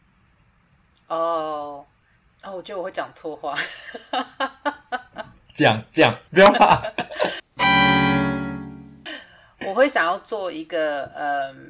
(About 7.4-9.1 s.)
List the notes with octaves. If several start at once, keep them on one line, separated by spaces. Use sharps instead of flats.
D2 C#3 F#3 C#4 G5 B5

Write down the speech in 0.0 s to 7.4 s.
哦，哦，我觉得我会讲错话。讲讲，不要怕。